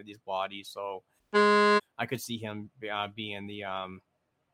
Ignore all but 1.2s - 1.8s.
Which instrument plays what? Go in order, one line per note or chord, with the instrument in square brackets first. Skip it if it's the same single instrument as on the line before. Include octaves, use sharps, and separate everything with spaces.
[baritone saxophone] G#3